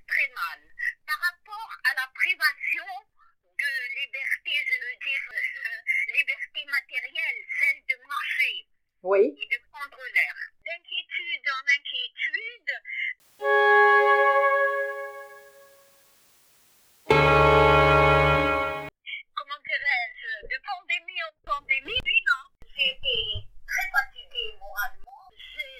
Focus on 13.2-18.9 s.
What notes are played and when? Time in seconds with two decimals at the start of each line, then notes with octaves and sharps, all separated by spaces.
13.43 G#4 C#5
17.10 D2 C#4 D#4 G#4 A4